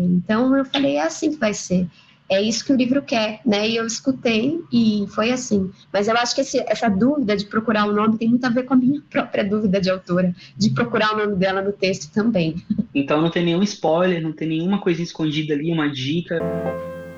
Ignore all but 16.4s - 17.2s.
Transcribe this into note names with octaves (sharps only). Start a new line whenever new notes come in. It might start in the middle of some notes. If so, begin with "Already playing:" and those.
Already playing: F2 E3 A3 C5
C5